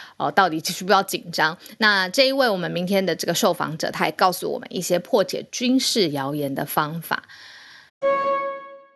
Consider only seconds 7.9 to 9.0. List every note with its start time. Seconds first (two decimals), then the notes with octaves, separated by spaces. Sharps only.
8.03 C#5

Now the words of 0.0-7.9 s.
哦，到底需不需要紧张？那这一位我们明天的这个受访者，他也告诉我们一些破解军事谣言的方法。